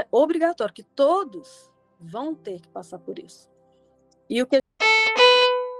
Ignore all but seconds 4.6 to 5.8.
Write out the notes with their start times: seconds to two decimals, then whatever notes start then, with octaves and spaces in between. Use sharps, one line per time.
4.80 A4
5.17 B4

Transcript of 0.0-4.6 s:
é obrigatório, que todos vão ter que passar por isso. E o que a